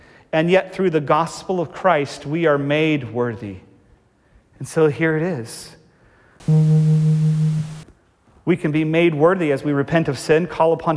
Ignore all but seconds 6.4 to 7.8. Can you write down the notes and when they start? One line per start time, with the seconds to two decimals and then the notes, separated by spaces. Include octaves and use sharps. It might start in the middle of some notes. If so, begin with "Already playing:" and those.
6.48 D#3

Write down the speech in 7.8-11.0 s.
We can be made worthy as we repent of sin, call upon